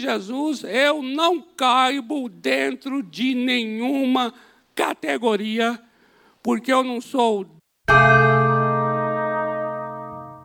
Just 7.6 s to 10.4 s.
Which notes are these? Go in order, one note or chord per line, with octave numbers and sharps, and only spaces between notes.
C3 A3 G#4 F5 D6 G6
D#4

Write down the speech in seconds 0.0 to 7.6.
Jesus, eu não caibo dentro de nenhuma categoria, porque eu não sou